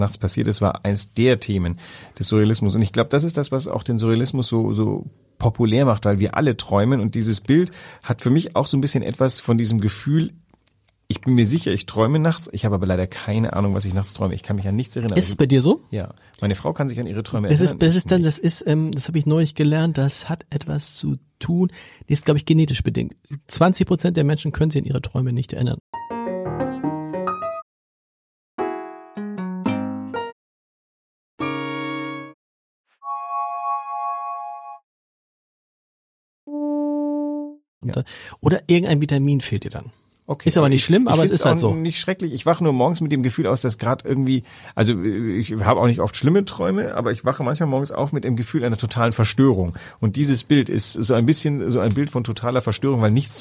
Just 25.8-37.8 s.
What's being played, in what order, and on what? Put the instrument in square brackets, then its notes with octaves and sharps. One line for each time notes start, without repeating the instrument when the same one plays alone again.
[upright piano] A#5
A#3
F#3
D#1
C4
D#3
F#3
D#6
E5
[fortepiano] E4 F#4 G#4
[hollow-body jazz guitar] G#3
F#3
[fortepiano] G#2 [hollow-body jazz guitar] C4 G5
[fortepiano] A#4 A#5
[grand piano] C#3 D6 D7 [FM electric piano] D#4 [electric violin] A#4 [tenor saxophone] C#5
[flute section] F5 G#5 C#6
[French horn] D4